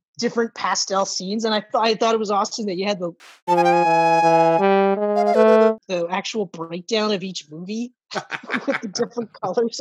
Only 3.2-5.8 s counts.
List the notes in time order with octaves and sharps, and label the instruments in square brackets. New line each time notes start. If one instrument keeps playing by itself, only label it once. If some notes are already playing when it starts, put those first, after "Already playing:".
[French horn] F3 [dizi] A5
[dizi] G#5
G5
G#5
[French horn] E3
E3
G3
G#3
[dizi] F5
F5
[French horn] A3 [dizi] B4
[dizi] B4
A#4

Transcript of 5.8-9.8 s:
the actual breakdown of each movie with the different colors.